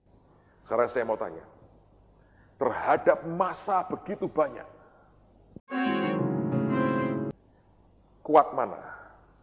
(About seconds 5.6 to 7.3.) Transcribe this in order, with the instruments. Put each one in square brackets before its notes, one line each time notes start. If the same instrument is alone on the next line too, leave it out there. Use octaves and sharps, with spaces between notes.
[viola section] C4 F#4 C#5
[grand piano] E3 G#3
D#3 F#3
C#3 E3
A2
A2 C#3
[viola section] C4 E4 C5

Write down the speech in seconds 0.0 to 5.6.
Sekarang saya mau tanya, terhadap masa begitu banyak,